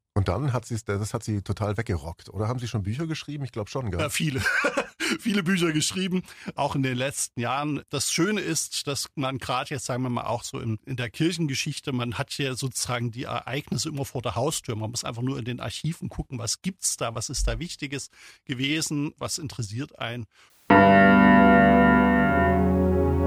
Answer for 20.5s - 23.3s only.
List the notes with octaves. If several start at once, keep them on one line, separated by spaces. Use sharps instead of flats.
D2 G2 D3 G3 B3
E2 C#3 F#3 C#4